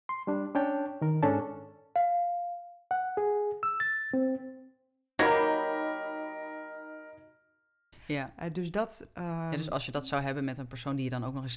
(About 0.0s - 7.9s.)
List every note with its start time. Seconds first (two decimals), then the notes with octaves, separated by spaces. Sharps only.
0.09 C6
0.27 G3 D4
0.55 C#4 D4 C#5 G5 A5
1.01 D#3 A#4
1.23 G#2 C#4 D4 G#4 A4 A5
1.96 F5
2.91 F#5
3.17 G#4
3.63 E6
3.80 A6
4.13 C4
5.19 F#3 A#3 D#4 G4 A#4 B5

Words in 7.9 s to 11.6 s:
Ja. Eh, dus dat... ehm, ja. Dus als je dat zou hebben met een persoon die je dan ook nog eens